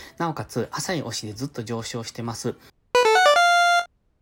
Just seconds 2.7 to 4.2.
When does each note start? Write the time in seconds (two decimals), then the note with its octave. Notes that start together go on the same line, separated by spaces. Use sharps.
2.95 B4
3.05 A4
3.15 F#5
3.26 D5
3.36 F5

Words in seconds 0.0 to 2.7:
なおかつ浅い押しでずっと上昇してます。